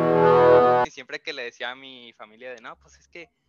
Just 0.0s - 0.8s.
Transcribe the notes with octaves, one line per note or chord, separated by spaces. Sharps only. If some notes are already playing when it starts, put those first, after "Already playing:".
Already playing: E2 B2
B3
B2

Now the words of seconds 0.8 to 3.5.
Y siempre que le decía a mi familia de no, pues es que